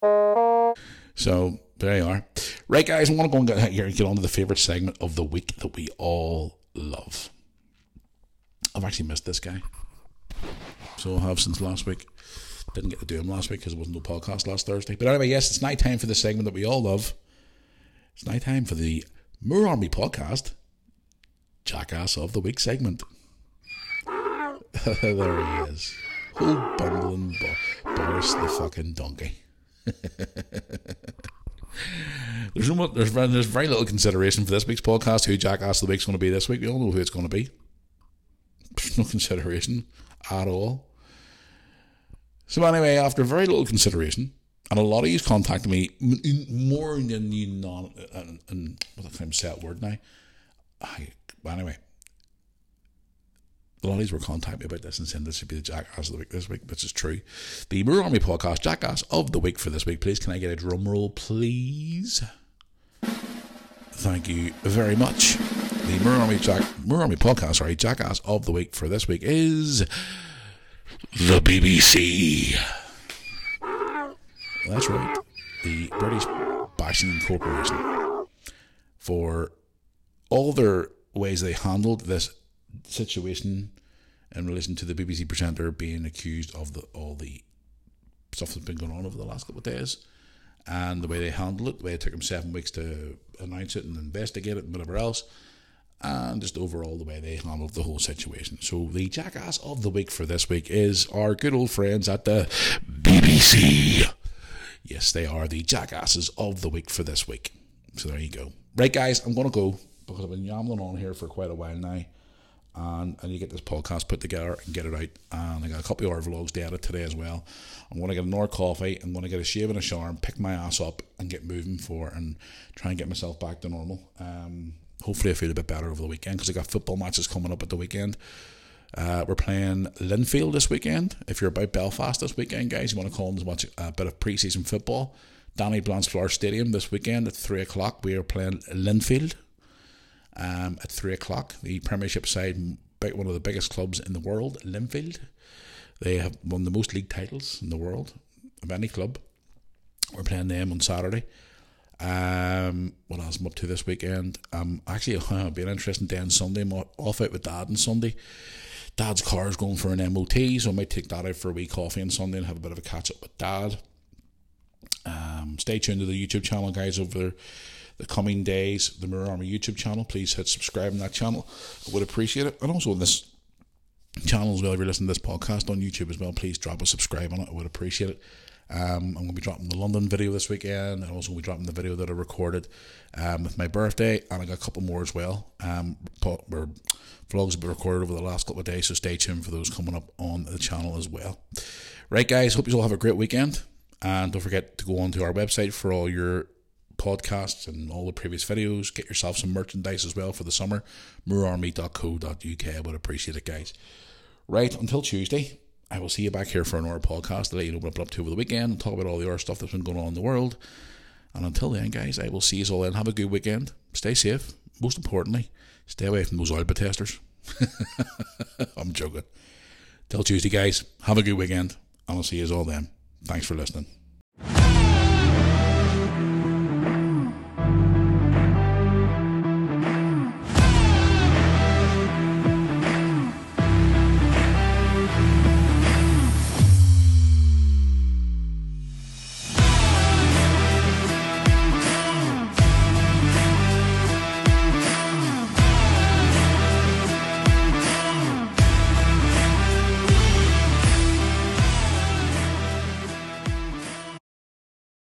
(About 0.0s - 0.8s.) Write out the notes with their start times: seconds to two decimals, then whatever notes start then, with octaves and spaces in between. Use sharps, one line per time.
0.03 G#3
0.35 A#3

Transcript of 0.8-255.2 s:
So there you are. Right, guys, I want to go and get here and get on to the favourite segment of the week that we all love. I've actually missed this guy. So I have since last week. Didn't get to do him last week because there wasn't no podcast last Thursday. But anyway, yes, it's night time for the segment that we all love. It's night time for the Moore Army podcast, Jackass of the Week segment. there he is. Who bumbling Bo- Boris the fucking donkey. there's no there's there's very little consideration for this week's podcast. Who Jackass of the Week's going to be this week? We all know who it's going to be. There's no consideration at all. So anyway, after very little consideration, and a lot of you contacted me more than you non and, what can I say word now? I, anyway, a lot of these were contacting me about this and saying this would be the Jackass of the Week this week, which is true. The Moore Army podcast, Jackass of the Week for this week. Please, can I get a drum roll, please? Thank you very much. The Moore Army, Jack, Moore Army podcast, sorry, Jackass of the Week for this week is the BBC. That's right. The British Boxing Corporation. For all their ways they handled this situation in relation to the BBC presenter being accused of the all the stuff that's been going on over the last couple of days and the way they handled it, the way it took them seven weeks to announce it and investigate it and whatever else, and just overall the way they handled the whole situation. So the jackass of the week for this week is our good old friends at the BBC. Yes, they are the jackasses of the week for this week. So there you go. Right, guys, I'm going to go because I've been yammering on here for quite a while now and I need to get this podcast put together and get it out. And I got a couple of our vlogs to edit today as well. I'm going to get another coffee. I'm going to get a shave and a shower and pick my ass up and get moving for and try and get myself back to normal. Um, hopefully, I feel a bit better over the weekend because I got football matches coming up at the weekend. Uh, we're playing Linfield this weekend. If you're about Belfast this weekend, guys, you want to call and watch a bit of pre-season football. Danny Blanchflower Stadium this weekend at three o'clock. We are playing Linfield um, at three o'clock. The Premiership side, one of the biggest clubs in the world, Linfield. They have won the most league titles in the world of any club. We're playing them on Saturday. Um, what else I'm up to this weekend? Um, actually, it'll be an interesting day on Sunday. I'm off out with Dad on Sunday. Dad's car is going for an MOT, so I might take that out for a wee coffee on Sunday and have a bit of a catch up with Dad. Um, stay tuned to the YouTube channel, guys, over the coming days, the Moore Army YouTube channel. Please hit subscribe on that channel. I would appreciate it. And also on this channel as well, if you're listening to this podcast on YouTube as well, please drop a subscribe on it. I would appreciate it. Um, I'm going to be dropping the London video this weekend, and also be dropping the video that I recorded um, with my birthday, and I got a couple more as well. Um, vlogs have been recorded over the last couple of days, so stay tuned for those coming up on the channel as well. Right, guys, hope you all have a great weekend, and don't forget to go on to our website for all your podcasts and all the previous videos. Get yourself some merchandise as well for the summer. moorearmy.co.uk. I would appreciate it, guys. Right, until Tuesday, I will see you back here for an another podcast know what I'm up to over the weekend and talk about all the other stuff that's been going on in the world. And until then, guys, I will see you all then. Have a good weekend. Stay safe. Most importantly, stay away from those oil testers. I'm joking. Till Tuesday, guys. Have a good weekend. And I'll see you all then. Thanks for listening.